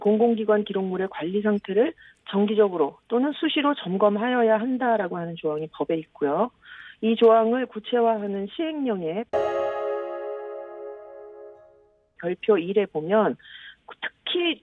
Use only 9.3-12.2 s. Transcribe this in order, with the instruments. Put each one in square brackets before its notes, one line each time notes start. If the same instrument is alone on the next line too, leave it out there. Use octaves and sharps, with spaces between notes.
[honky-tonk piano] F4 G#4 C#5 D#5 E5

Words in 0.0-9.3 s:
공공기관 기록물의 관리 상태를 정기적으로 또는 수시로 점검하여야 한다라고 하는 조항이 법에 있고요. 이 조항을 구체화하는 시행령의